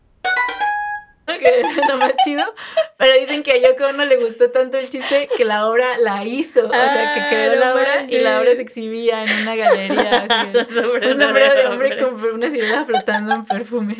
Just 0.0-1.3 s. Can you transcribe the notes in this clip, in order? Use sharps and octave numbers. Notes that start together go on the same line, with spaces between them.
F#5
B5
G5
G#5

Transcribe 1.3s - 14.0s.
Que es lo más chido. Pero dicen que a Yoko no le gustó tanto el chiste que la obra la hizo. o sea, que ah, creó la obra y la obra se exhibía en una galería. Así, un sombrero de hombre con una ciruela flotando en perfume.